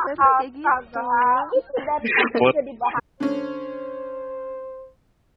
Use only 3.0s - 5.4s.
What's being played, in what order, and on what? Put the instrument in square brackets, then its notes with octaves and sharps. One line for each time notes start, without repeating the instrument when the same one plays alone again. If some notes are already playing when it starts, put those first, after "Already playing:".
[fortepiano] D3 C#4 [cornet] C5